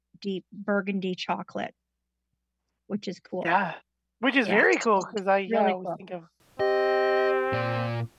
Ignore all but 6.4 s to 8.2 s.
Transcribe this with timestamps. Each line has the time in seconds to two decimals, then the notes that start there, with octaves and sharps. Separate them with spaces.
6.60 C4 G4 D#5
7.53 A#2 D5